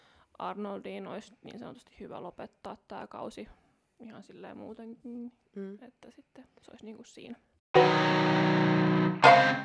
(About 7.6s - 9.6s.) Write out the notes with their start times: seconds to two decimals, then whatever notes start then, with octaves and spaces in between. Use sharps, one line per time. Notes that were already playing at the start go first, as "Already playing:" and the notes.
7.75 D#3 F#3 F#4 B4
9.24 C#3 G#3 C4 C5 F5 A5 B5 C#6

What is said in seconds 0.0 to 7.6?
Arnoldiin olisi niin sanotusti hyvä lopettaa tämä kausi ihan silleen muutenkin, Mm. että sitten se olisi niin kuin siinä.